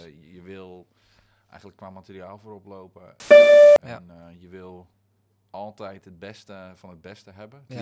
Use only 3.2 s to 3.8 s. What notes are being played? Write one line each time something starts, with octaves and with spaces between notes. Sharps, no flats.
D5